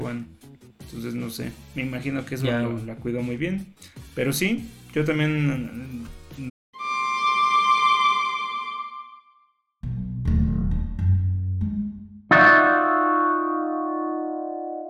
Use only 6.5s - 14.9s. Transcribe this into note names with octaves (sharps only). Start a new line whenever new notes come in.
C6 D6
B1
D1 D#2
D4
F#2
G#3
D#4 F4 F#4 D5 E5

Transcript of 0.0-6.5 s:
jugando. Entonces no sé, me imagino que eso la cuidó muy bien. Pero sí, yo también,